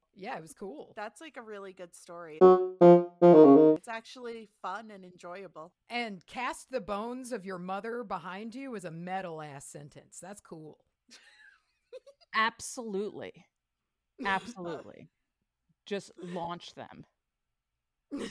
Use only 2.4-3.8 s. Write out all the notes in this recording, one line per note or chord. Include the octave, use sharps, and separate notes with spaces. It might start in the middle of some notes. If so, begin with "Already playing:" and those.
F#3
F3
F3
D#3
C#3
D#3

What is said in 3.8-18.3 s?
It's actually fun and enjoyable. And cast the bones of your mother behind you is a metal ass sentence. That's cool. Absolutely. Absolutely. Just launch them.